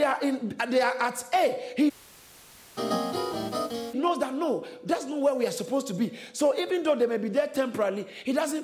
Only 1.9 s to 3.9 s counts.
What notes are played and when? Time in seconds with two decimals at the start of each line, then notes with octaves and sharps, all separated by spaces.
2.77 C3 A3 A#3 D4 D#4
2.90 F#3 A#3 C4 C#4 C#5 D#5
3.12 C#3 F4 F#4 G#4 A#4 B4
3.31 A2 D#3 G3 A3
3.52 B3 D4 D#4 A4 D#5 E5
3.70 A#3 C#4